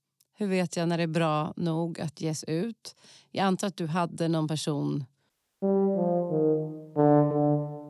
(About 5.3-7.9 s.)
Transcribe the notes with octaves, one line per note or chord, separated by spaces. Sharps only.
G3
F3
D#3
D3
D3